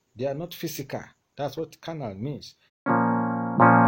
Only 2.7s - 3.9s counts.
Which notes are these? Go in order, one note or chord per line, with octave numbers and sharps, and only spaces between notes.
A#2 F3 A#3 C#4
A#2 F3 A#3 C#4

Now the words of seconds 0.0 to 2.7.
They are not physical. That's what carnal means.